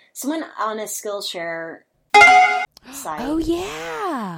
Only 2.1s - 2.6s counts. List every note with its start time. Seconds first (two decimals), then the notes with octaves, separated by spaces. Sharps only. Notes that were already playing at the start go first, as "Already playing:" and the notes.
2.14 G#4
2.21 F5
2.27 F#5